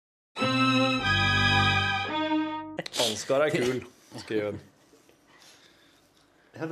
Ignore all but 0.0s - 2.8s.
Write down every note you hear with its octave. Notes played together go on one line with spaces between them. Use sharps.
B2 C4 E6
G1 G5 B5 D#6 G#6
D#4